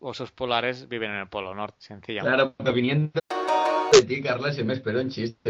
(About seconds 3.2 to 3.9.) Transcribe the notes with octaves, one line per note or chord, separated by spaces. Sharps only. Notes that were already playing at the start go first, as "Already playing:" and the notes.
D#3 F#4
D#3 D#4
D#3 F#4